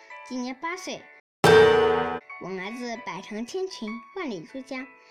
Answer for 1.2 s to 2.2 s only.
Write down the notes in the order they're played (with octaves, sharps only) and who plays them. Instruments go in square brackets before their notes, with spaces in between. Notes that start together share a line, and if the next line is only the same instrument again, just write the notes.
[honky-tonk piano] E2 G6 [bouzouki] A4 A#4 F#5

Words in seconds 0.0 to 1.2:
今年八岁，